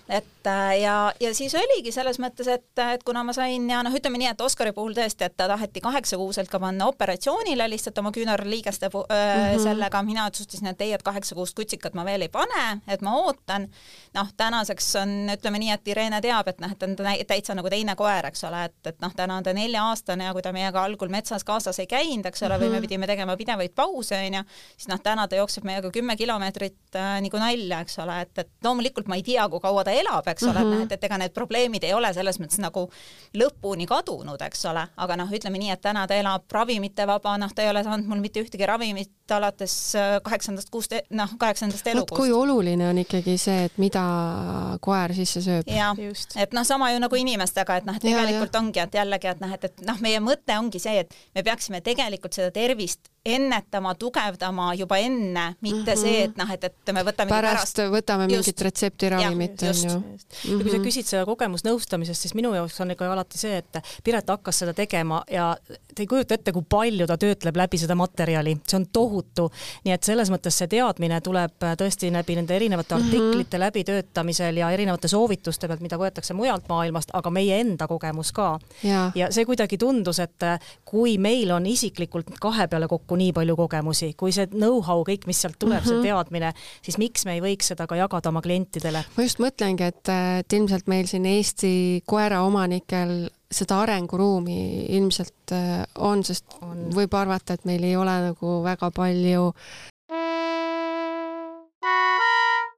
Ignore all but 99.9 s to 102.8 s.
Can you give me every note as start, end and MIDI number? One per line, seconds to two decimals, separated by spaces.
100.12 101.65 64
101.84 102.19 66
101.84 102.67 83
102.19 102.63 70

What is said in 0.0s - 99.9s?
et äh, ja, ja siis oligi selles mõttes, et, et kuna ma sain ja noh, ütleme nii, et Oskari puhul tõesti, et ta taheti kaheksakuuselt ka panna operatsioonile lihtsalt oma küünarliigeste mm -hmm. sellega, mina otsustasin, et ei, et kaheksakuust kutsikat ma veel ei pane, et ma ootan. noh, tänaseks on, ütleme nii, et Irene teab, et noh, et on ta täitsa nagu teine koer, eks ole, et, et noh, täna on ta nelja-aastane ja kui ta meiega algul metsas kaasas ei käinud, eks ole mm, -hmm. või me pidime tegema pidevaid pause, on ju, siis noh, täna ta jookseb meiega kümme kilomeetrit äh, nagu nalja, eks ole, et, et loomulikult ma ei tea, kui kaua ta elab, eks ole mm, -hmm. et, et, et ega need probleemid ei ole selles mõttes nagu lõpuni kadunud, eks ole, aga noh, ütleme nii, et täna ta elab ravimite vaba, noh, ta ei ole saanud mul mitte ühtegi ravimit alates äh, kaheksandast kuust, e-, noh, kaheksandast elukuust. kui oluline on ikkagi see, et mida koer sisse sööb? jah, et noh, sama ju nagu inimestega, et noh, et tegelikult ja, ja. ongi, et jällegi, et noh, et, et noh, meie mõte ongi see, et me peaksime tegelikult seda tervist ennetama, tugevdama juba enne, mitte mm -hmm. see, et noh, et, et me võtame pärast, pärast võtame just. mingit retseptiravimit, on ju. ja kui sa mhm. küsid seda kogemusnõustamisest, siis minu jaoks on ikka alati see, et Piret hakkas seda tegema ja te ei kujuta ette, kui palju ta töötleb läbi seda materjali, see on tohutu. nii et selles mõttes see teadmine tuleb tõesti läbi nende erinevate mm -hmm. artiklite läbitöötamisel ja erinevate soovituste pealt, mida võetakse mujalt maailmast, aga meie enda kogemus ka. ja see kuidagi tundus, et kui meil on isiklikult kahe peale kokku kokku nii palju kogemusi, kui see know-how, kõik, mis sealt tuleb mm, -hmm. see mhm. teadmine, siis miks me ei võiks seda ka jagada oma klientidele? ma just mõtlengi, et, et ilmselt meil siin Eesti koeraomanikel seda arenguruumi ilmselt äh, on, sest on. võib arvata, et meil ei ole nagu väga palju